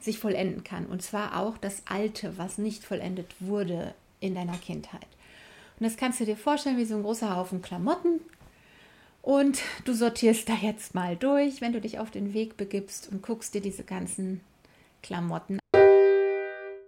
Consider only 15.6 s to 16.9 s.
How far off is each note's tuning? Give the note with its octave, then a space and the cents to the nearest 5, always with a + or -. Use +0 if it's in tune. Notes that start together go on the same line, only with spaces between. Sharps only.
G4 +0 B4 +0 D#5 +0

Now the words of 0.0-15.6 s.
sich vollenden kann. Und zwar auch das Alte, was nicht vollendet wurde in deiner Kindheit. Und das kannst du dir vorstellen wie so ein großer Haufen Klamotten. Und du sortierst da jetzt mal durch, wenn du dich auf den Weg begibst und guckst dir diese ganzen Klamotten